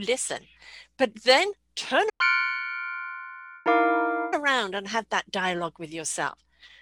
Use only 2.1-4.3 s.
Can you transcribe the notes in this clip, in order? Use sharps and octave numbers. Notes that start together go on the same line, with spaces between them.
C6 F6 F#6 A6 C#7 D7
D#4 E4 A#4 F5 D6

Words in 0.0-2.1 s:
listen. But then turn